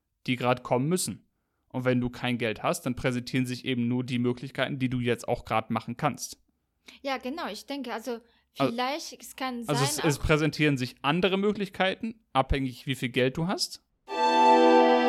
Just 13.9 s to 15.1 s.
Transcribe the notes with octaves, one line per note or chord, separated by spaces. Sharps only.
B3 E4 G4 A5